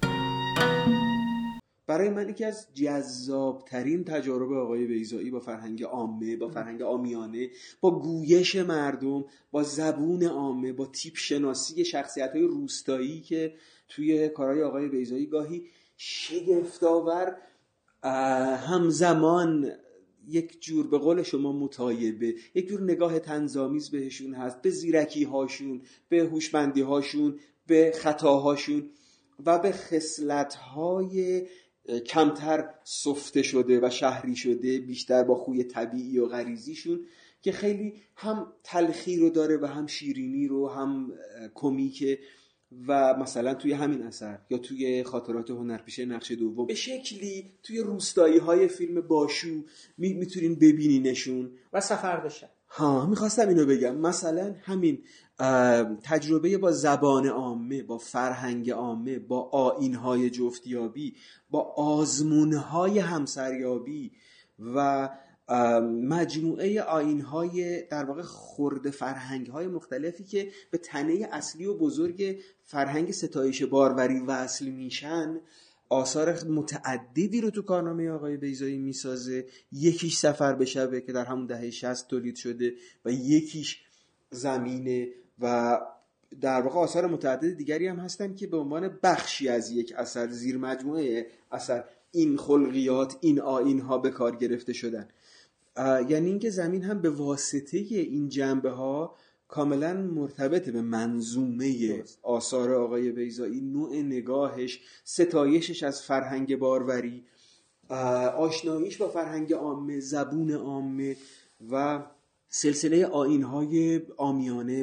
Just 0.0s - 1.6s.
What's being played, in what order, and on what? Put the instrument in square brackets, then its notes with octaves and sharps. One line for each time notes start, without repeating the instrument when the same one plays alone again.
[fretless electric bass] C3 F#3 [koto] A#4 [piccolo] A#5
[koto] E3 B3
[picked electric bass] A#3